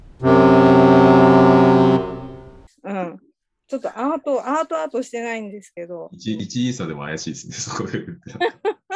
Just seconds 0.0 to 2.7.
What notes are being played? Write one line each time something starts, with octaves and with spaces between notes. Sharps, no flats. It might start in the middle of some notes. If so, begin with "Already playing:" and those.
F#2 C3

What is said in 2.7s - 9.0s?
うん。ちょっとアート、アートアートしてないんですけど、1, 1イーサでも怪しいですね、そこで。